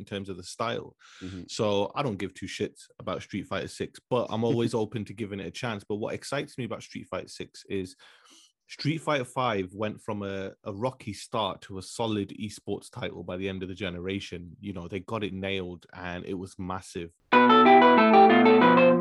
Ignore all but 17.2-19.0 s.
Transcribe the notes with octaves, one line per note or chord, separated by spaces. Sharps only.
B2 B4
A4
E4 G4
B4
A3 A4
G4
B2 F4
A4
F3 B4
C5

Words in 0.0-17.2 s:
In terms of the style. Mhm. So I don't give two shits about Street Fighter Six, but I'm always open to giving it a chance. But what excites me about Street Fighter Six is Street Fighter Five went from a, a rocky start to a solid esports title by the end of the generation. You know, they got it nailed and it was massive.